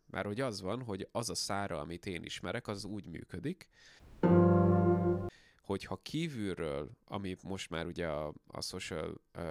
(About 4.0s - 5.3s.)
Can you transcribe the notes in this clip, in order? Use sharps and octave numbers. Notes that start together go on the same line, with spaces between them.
G2 F3 F4